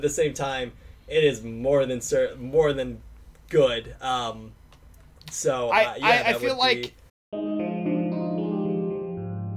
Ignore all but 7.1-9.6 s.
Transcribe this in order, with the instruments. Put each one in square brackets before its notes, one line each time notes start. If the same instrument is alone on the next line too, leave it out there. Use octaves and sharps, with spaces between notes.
[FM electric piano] G#3 [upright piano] D#4
[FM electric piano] F3 [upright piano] D#4
[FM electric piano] F3 [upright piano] D4
[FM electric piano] D#4 [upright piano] F4
[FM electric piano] G#3
[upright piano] G4
[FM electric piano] F3
F3
G#2